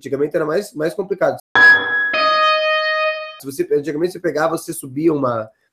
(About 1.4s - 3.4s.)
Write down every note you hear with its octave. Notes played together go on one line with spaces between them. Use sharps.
G#6
D#5